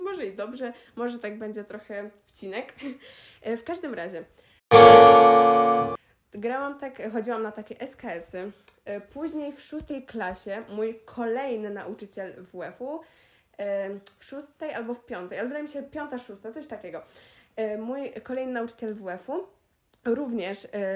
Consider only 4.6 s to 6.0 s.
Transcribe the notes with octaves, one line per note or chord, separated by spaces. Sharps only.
A#2 D3 A#3 C#4 D4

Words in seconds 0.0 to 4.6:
może i dobrze, może tak będzie trochę wcinek. E, w każdym razie,